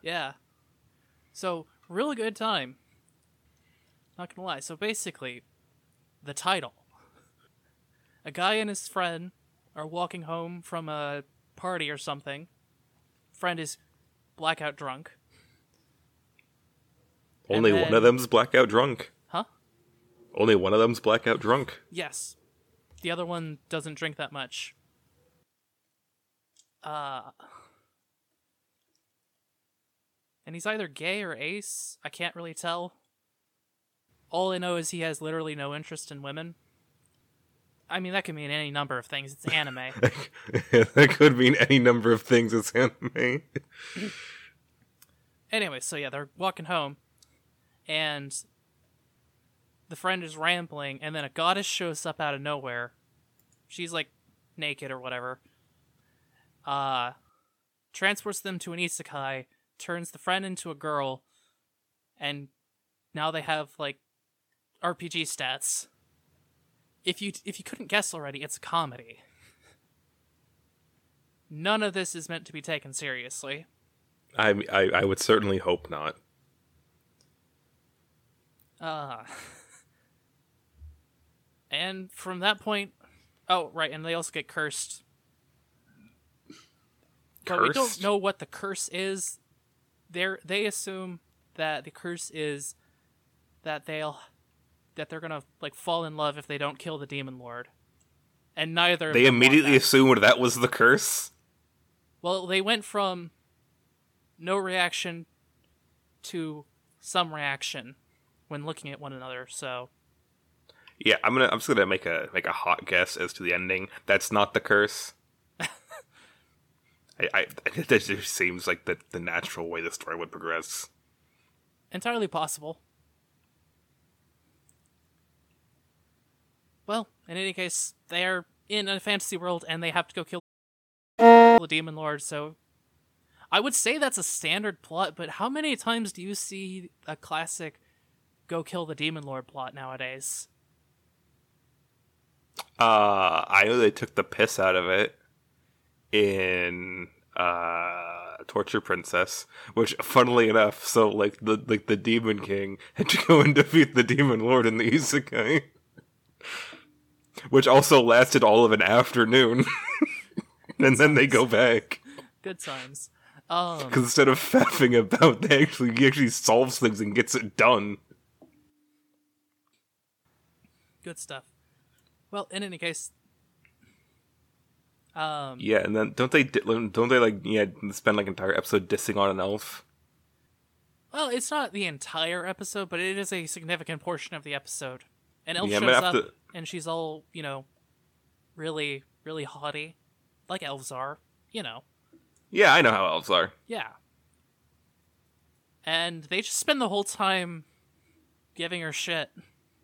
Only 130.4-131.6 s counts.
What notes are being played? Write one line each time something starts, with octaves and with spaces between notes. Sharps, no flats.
A#3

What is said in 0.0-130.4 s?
Yeah. So, really good time. Not gonna lie. So basically, the title. A guy and his friend are walking home from a party or something. Friend is blackout drunk. Only then- one of them's blackout drunk. Huh? Only one of them's blackout drunk. Yes. The other one doesn't drink that much. Uh And he's either gay or ace. I can't really tell. All I know is he has literally no interest in women. I mean, that could mean any number of things. It's anime. that could mean any number of things It's anime. anyway, so yeah, they're walking home, and the friend is rambling, and then a goddess shows up out of nowhere. She's like naked or whatever. Uh, transports them to an isekai, turns the friend into a girl, and now they have like RPG stats. If you if you couldn't guess already, it's a comedy. None of this is meant to be taken seriously. I, I I would certainly hope not. Uh, and from that point, oh right, and they also get cursed. But we don't know what the curse is. They they assume that the curse is that they'll that they're gonna like fall in love if they don't kill the demon lord. And neither They immediately assumed that was the curse. Well, they went from no reaction to some reaction when looking at one another. So Yeah, I'm gonna. I'm just gonna make a make a hot guess as to the ending. That's not the curse. I, I that just seems like the the natural way the story would progress. entirely possible. Well, in any case, they're in a fantasy world and they have to go kill